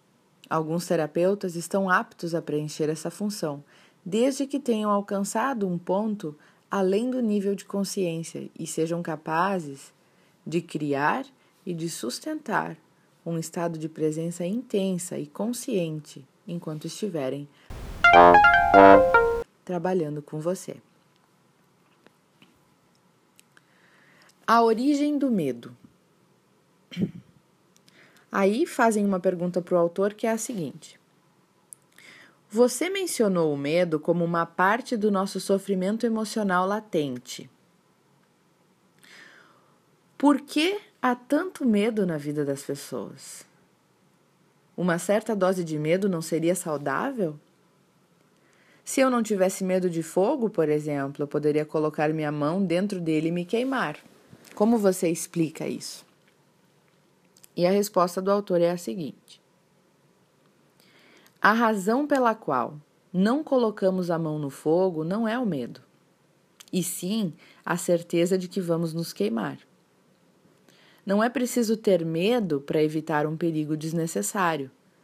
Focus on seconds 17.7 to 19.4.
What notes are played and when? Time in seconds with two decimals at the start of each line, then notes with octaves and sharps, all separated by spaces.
18.04 F5
18.13 F2 G5
18.34 G#5
18.44 F5
18.54 G5
18.74 G2 F5
18.94 C5
19.14 A#4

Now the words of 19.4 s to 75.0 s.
trabalhando com você. A origem do medo. Aí fazem uma pergunta para o autor que é a seguinte: Você mencionou o medo como uma parte do nosso sofrimento emocional latente. Por que há tanto medo na vida das pessoas? Uma certa dose de medo não seria saudável? Se eu não tivesse medo de fogo, por exemplo, eu poderia colocar minha mão dentro dele e me queimar. Como você explica isso? E a resposta do autor é a seguinte: A razão pela qual não colocamos a mão no fogo não é o medo, e sim a certeza de que vamos nos queimar. Não é preciso ter medo para evitar um perigo desnecessário.